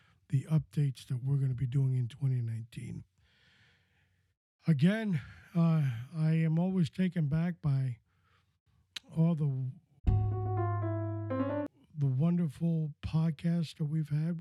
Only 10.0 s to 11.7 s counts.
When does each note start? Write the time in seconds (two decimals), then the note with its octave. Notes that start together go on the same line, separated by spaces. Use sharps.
10.07 G#2 F#4
10.31 F#4
10.46 F#4
10.57 F4
10.82 E4
11.30 C4
11.40 C#4
11.49 D4